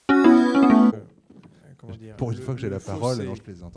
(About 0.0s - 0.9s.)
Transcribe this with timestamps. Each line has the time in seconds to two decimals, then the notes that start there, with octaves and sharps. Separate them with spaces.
0.09 C#4 F#4
0.24 B3 E4
0.55 C#4
0.63 B3
0.70 A3